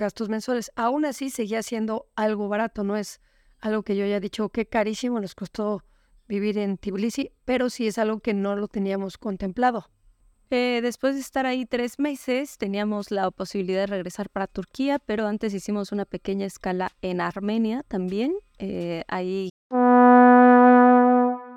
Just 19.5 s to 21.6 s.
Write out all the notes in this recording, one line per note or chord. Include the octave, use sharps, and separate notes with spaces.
B3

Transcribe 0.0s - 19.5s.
gastos mensuales. Aún así seguía siendo algo barato, no es algo que yo haya dicho que carísimo nos costó vivir en Tbilisi, pero sí es algo que no lo teníamos contemplado. Eh, después de estar ahí tres meses, teníamos la posibilidad de regresar para Turquía, pero antes hicimos una pequeña escala en Armenia también. Eh, ahí